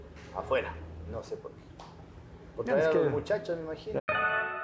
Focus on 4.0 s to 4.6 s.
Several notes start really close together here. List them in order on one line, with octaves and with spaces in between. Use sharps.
D#5 A4 F#5 F#4 E5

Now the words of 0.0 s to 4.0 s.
afuera, no sé por qué. Por Ya, es traer a que los muchachos, me imagino.